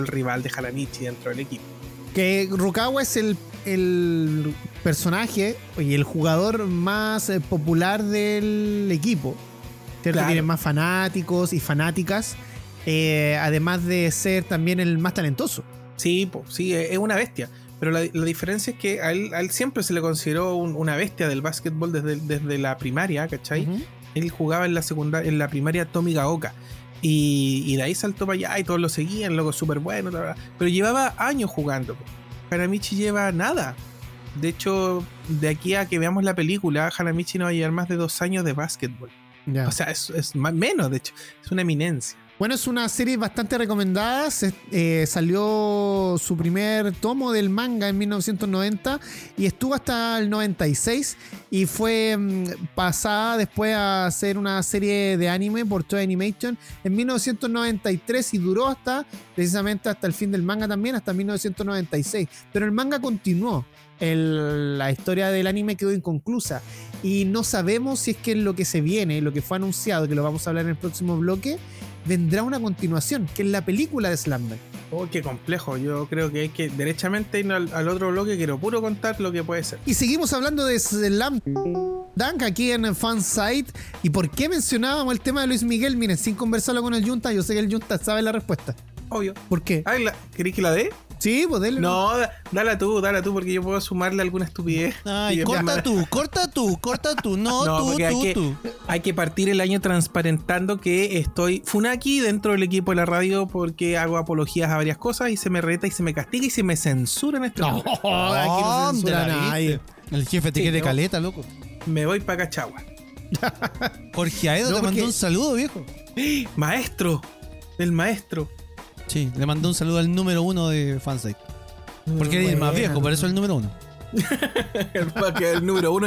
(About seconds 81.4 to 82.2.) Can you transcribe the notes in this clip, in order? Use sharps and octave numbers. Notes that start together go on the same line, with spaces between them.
C#3
G4
F3
F#4